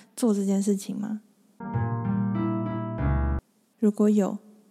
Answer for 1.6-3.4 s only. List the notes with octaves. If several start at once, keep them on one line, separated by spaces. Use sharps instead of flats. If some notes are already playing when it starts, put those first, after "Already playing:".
Already playing: G3 A#3
A#2
G3
E4
E4
C#2